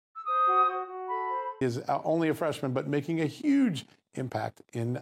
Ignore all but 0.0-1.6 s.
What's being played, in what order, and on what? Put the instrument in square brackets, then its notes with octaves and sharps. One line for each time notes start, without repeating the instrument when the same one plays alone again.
[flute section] E6
C5 D#6
F#4
F#4
F#4
A4 B5
C5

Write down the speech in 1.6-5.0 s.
is uh, only a freshman, but making a huge impact in